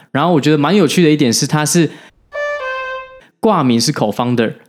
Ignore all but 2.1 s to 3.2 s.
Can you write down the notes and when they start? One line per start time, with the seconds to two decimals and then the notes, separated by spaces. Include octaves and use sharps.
2.34 D5
2.62 C5